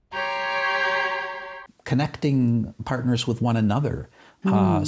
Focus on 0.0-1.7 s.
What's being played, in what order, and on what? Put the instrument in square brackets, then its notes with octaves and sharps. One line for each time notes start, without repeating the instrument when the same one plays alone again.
[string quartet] G4 C#5 A#5 C6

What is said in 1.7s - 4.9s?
connecting partners with one another uh, mm.